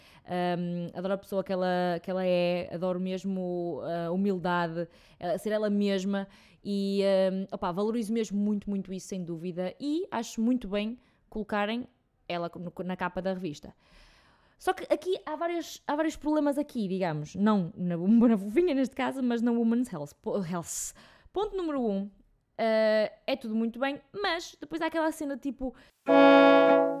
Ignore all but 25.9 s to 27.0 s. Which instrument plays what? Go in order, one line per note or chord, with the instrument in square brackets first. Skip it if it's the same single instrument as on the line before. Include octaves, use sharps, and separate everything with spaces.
[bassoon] E3 [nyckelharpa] C#4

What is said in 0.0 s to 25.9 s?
Um, adoro a pessoa que ela, que ela é, adoro mesmo a uh, humildade, ser ela mesma e um, opa, valorizo mesmo muito, muito isso, sem dúvida, e acho muito bem colocarem ela na capa da revista. Só que aqui há, vários, há vários problemas aqui, digamos. Não na, na fofinha neste caso, mas na Women's Health. health. Ponto número um, uh, é tudo muito bem, mas depois há aquela cena tipo